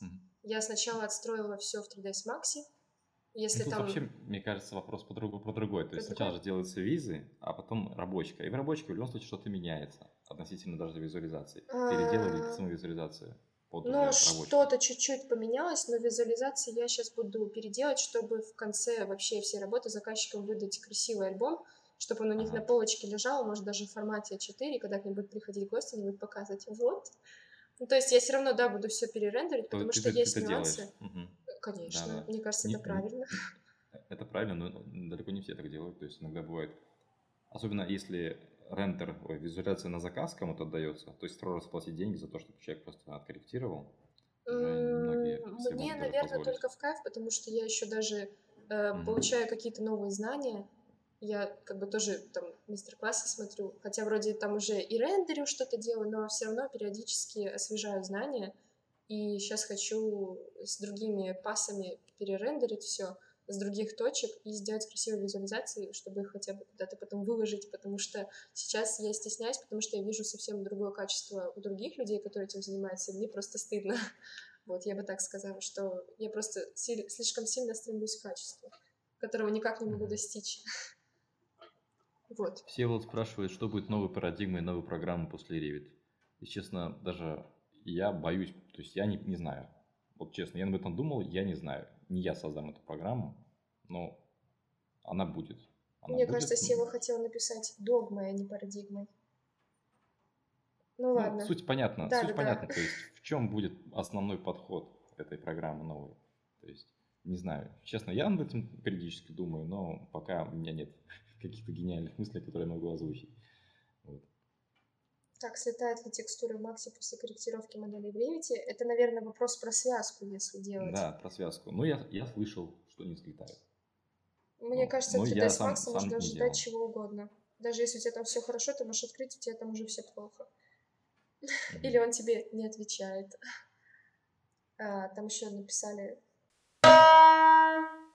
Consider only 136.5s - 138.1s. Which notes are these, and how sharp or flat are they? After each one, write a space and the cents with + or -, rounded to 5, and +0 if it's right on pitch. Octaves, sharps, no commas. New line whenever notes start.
D#4 +45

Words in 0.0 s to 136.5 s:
Мгм. Я сначала отстроила все в 3ds Max. Если тут там... вообще, мне кажется, вопрос по, другу, по другой. То есть сначала другой? же делаются визы, а потом рабочка. И в рабочке в любом случае что-то меняется относительно даже визуализации. Переделали А, саму визуализацию под Ну, что-то чуть-чуть поменялось, но визуализации я сейчас буду переделать, чтобы в конце вообще все работы заказчикам выдать красивый альбом, чтобы он у них на полочке лежал, может, даже в формате А4, когда к ним будут приходить гости, они будут показывать, вот. Ну, то есть я все равно, да, буду все перерендерить, То потому ты, что ты- есть ты нюансы. Мгм. Конечно, Да-да. мне кажется, Не- это правильно. Это правильно, но далеко не все так делают. То есть иногда бывает, особенно если рендер, ой, визуализация на заказ кому-то отдается, то есть второй раз платить деньги за то, чтобы человек просто откорректировал. уже немногие М, себе Мне, наверное, позволить. только в кайф, потому что я еще даже э, Мгм. получаю какие-то новые знания. Я как бы тоже там мастер-классы смотрю, хотя вроде там уже и рендерю что-то делаю, но все равно периодически освежаю знания. И сейчас хочу с другими пасами перерендерить все с других точек и сделать красивые визуализации, чтобы их хотя бы куда-то потом выложить, потому что сейчас я стесняюсь, потому что я вижу совсем другое качество у других людей, которые этим занимаются, и мне просто стыдно. Вот, я бы так сказала, что я просто слишком сильно стремлюсь к качеству, которого никак не могу достичь. Вот. Все вот спрашивают, что будет новой парадигмой, новой программы после Revit. И честно, даже я боюсь, то есть я не, не знаю. Вот честно, я об этом думал, я не знаю. Не я создам эту программу, но она будет. Она Мне будет. кажется, Сева хотел написать догмой, а не парадигмой. Ну Ну, ладно. суть понятна, Да, суть да, да. понятна. То есть в чем будет основной подход этой программы новой? То есть, не знаю, честно, я над этим периодически думаю, но пока у меня нет каких-то гениальных мыслей, которые я могу озвучить. Вот. Так, слетает ли текстура в Максе после корректировки модели в Revit? Это, наверное, вопрос про связку, если делать. Да, про связку. Ну, я, я слышал, что не слетает. Мне Ну, кажется, ну, 3D я с сам- Макса можно ожидать чего угодно. Даже если у тебя там все хорошо, ты можешь открыть, у тебя там уже все плохо. Или он тебе не отвечает. А, там еще написали